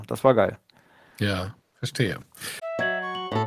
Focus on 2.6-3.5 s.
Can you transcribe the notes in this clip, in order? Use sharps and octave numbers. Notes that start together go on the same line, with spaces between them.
E5
F#3 D#5 G#6 F#7
C#6
F#7
A2 A4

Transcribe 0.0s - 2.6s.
Das war geil. Ja, verstehe.